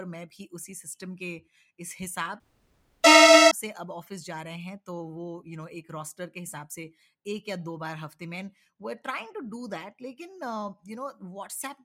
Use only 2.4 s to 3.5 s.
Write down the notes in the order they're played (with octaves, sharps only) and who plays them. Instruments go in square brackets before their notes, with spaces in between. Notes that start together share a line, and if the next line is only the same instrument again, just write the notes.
[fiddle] D#4 [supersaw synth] E5